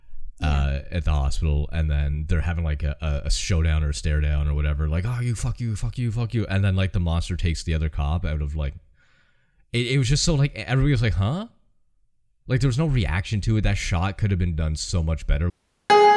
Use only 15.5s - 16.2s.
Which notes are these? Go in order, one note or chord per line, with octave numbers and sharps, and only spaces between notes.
G#4